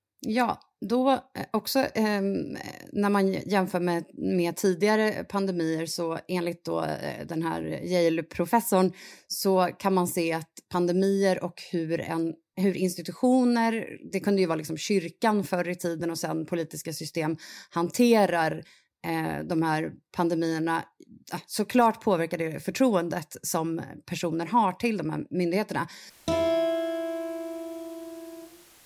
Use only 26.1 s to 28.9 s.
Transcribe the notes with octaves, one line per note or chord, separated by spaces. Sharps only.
E4 F4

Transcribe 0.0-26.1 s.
Ja, då eh, också eh, när man jämför med, med tidigare pandemier så enligt då eh, den här Yale-professorn så kan man se att pandemier och hur, en, hur institutioner, det kunde ju vara liksom kyrkan förr i tiden och sen politiska system hanterar eh, de här pandemierna, såklart påverkar det förtroendet som personer har till de här myndigheterna.